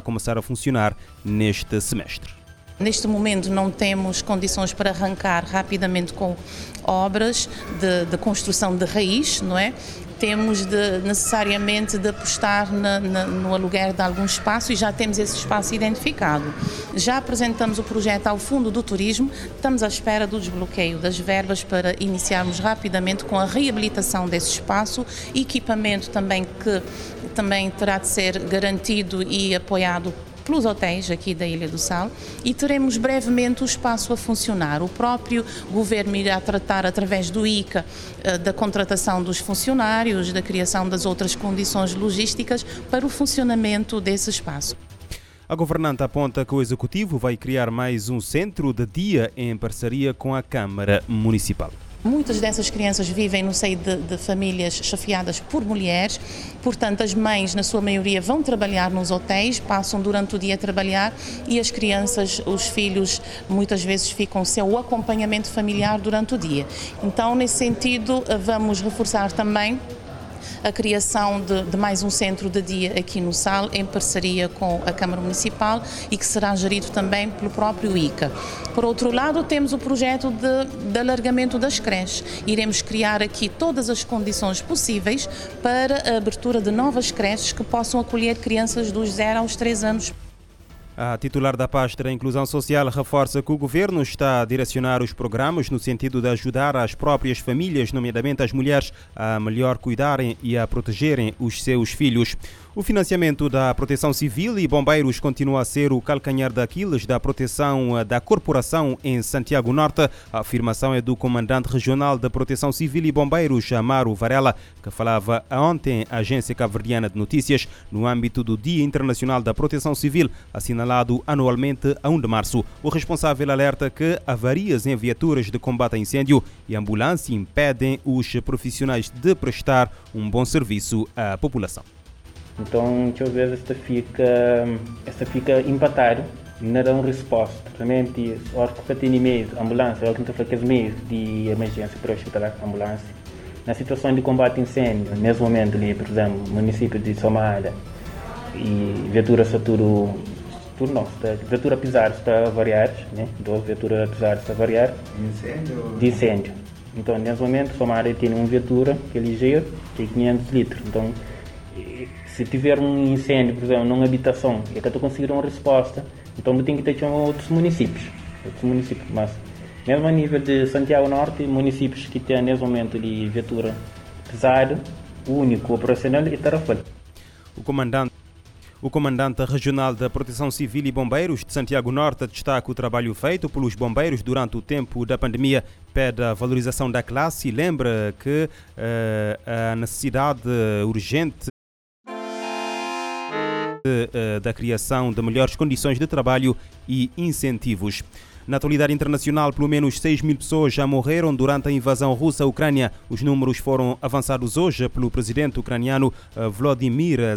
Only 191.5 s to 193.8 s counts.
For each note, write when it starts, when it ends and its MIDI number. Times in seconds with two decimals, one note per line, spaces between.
192.07 192.91 57
192.07 193.63 60
192.07 193.63 65
192.42 193.29 80
192.42 193.29 82
193.31 193.72 51
193.31 193.64 56
193.31 193.64 68
193.31 193.75 69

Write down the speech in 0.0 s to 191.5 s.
começar a funcionar neste semestre. Neste momento não temos condições para arrancar rapidamente com obras de, de construção de raiz, não é? Temos de, necessariamente de apostar na, na, no aluguer de algum espaço e já temos esse espaço identificado. Já apresentamos o projeto ao Fundo do Turismo, estamos à espera do desbloqueio das verbas para iniciarmos rapidamente com a reabilitação desse espaço, equipamento também que também terá de ser garantido e apoiado pelos hotéis aqui da Ilha do Sal e teremos brevemente o espaço a funcionar. O próprio governo irá tratar através do ICA eh, da contratação dos funcionários, da criação das outras condições logísticas para o funcionamento desse espaço. A governante aponta que o executivo vai criar mais um centro de dia em parceria com a Câmara Municipal. Muitas dessas crianças vivem no seio de, de, famílias chefiadas por mulheres, portanto, as mães, na sua maioria, vão trabalhar nos hotéis, passam durante o dia a trabalhar e as crianças, os filhos, muitas vezes ficam sem o acompanhamento familiar durante o dia. Então, nesse sentido, vamos reforçar também a criação de, de, mais um centro de dia aqui no SAL, em parceria com a Câmara Municipal e que será gerido também pelo próprio ICA. Por outro lado, temos o projeto de, de alargamento das creches. Iremos criar aqui todas as condições possíveis para a abertura de novas creches que possam acolher crianças dos 0 aos 3 anos. A titular da pasta Inclusão Social reforça que o governo está a direcionar os programas no sentido de ajudar as próprias famílias, nomeadamente as mulheres, a melhor cuidarem e a protegerem os seus filhos. O financiamento da proteção civil e bombeiros continua a ser o calcanhar daqueles da proteção da corporação em Santiago Norte. A afirmação é do comandante regional da proteção civil e bombeiros, Amaro Varela, que falava ontem à agência caverdiana de notícias no âmbito do Dia Internacional da Proteção Civil, assinalado anualmente a 1 de março. O responsável alerta que avarias em viaturas de combate a incêndio e ambulância impedem os profissionais de prestar um bom serviço à população. Então, muitas vezes esta fica, esta fica empatar, não uma resposta. Realmente, hora que meios, ambulância, a hora que tem meios de emergência para hospitalar ambulância. Na situação de combate a incêndio, nesse momento ali, por exemplo, município de Somada e viatura Saturo, Saturo não, está, viatura está a variar, né? Do viatura está a variar. Incêndio? De incêndio. Então, nesse momento, Somada tem uma viatura que é ligeira, tem 500 litros. Então, se tiver um incêndio, por exemplo, numa habitação, e é que eu estou conseguindo uma resposta, então eu tenho que ter outros municípios. Outros municípios, mas mesmo a nível de Santiago Norte, municípios que têm nesse momento de viatura pesada, o único operacional é Tarrafal. O comandante o comandante regional da Proteção Civil e Bombeiros de Santiago Norte destaca o trabalho feito pelos bombeiros durante o tempo da pandemia, pede a valorização da classe e lembra que uh, a necessidade urgente